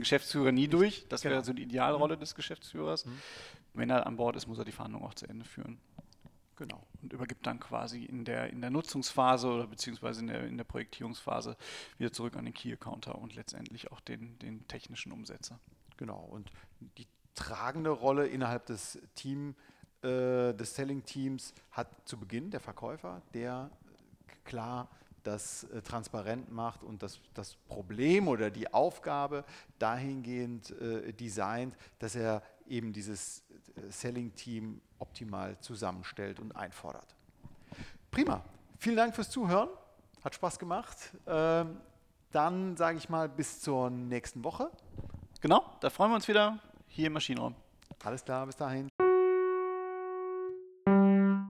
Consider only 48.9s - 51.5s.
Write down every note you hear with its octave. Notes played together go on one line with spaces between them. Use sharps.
F#4
G3